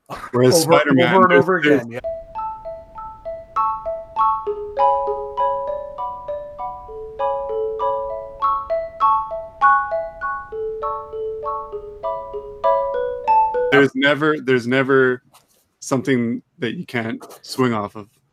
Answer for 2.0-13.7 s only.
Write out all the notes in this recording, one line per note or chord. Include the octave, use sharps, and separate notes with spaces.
E5
A5 E6
E5
A5 E6
E5
A5 C#6 E6
E5
A5 C#6 E6
G#4
C#5 G#5 B5
G#4
C#5 G#5 B5
D5
F#5 B5 D6
D5
F#5 B5 D6
A4
C#5 G#5 B5 D6
A4
C#5 G#5 B5 D6
E5
A5 C#6 E6
E5
A5 C#6 E6
E5
G#5 C#6 F#6
E5
G#5 C#6 F#6
A4
D5 A5 C#6 E6
A4
D5 A5 C#6 E6
G#4
C#5 E5 B5 D6
G#4
C#5 E5 B5 D6
B4
D5 A5
B4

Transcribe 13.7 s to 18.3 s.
there's never there's never something that you can't swing off of.